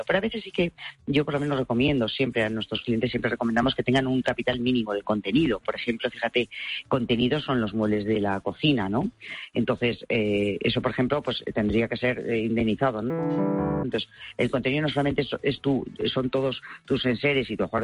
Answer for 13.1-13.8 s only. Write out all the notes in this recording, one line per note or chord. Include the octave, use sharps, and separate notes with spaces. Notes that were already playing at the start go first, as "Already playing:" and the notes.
Already playing: E3
D3
G3
D2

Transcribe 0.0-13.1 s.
Pero a veces sí que yo por lo menos recomiendo siempre a nuestros clientes, siempre recomendamos que tengan un capital mínimo de contenido. Por ejemplo, fíjate, contenidos son los muebles de la cocina, ¿no? Entonces, eh, eso, por ejemplo, pues tendría que ser eh, indemnizado, ¿no?